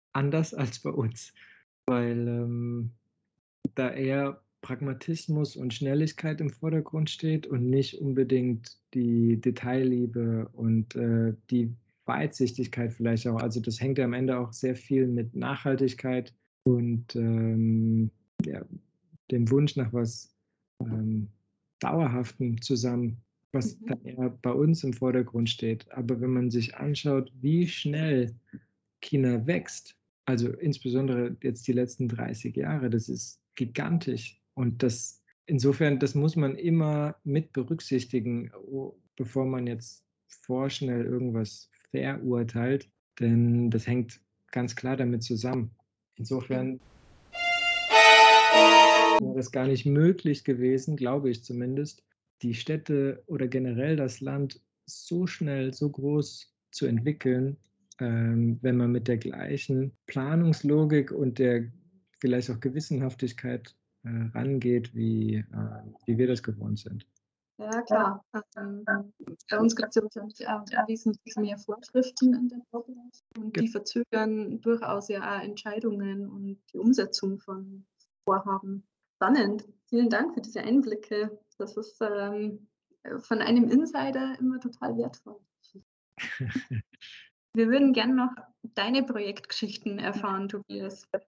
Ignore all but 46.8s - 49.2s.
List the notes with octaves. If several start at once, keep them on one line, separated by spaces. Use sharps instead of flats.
F5
A4 E5 G5 D#6 F#6 A#6
A3 E4 A4 A#4 D#5 A#5